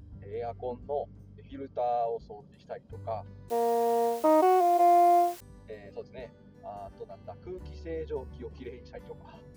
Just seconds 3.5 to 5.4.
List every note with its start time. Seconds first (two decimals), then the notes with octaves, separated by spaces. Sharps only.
3.51 A#3
4.24 D#4
4.42 F#4
4.61 F4
4.79 F4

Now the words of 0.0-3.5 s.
エアコンのフィルターを掃除したりとか、